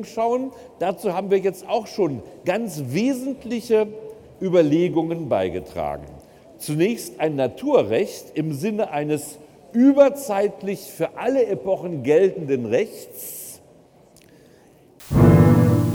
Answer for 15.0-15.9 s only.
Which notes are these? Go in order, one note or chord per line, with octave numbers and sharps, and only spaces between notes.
G1 A#2 D3 E3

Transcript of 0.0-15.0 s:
schauen, dazu haben wir jetzt auch schon ganz wesentliche Überlegungen beigetragen. Zunächst ein Naturrecht im Sinne eines überzeitlich für alle Epochen geltenden Rechts.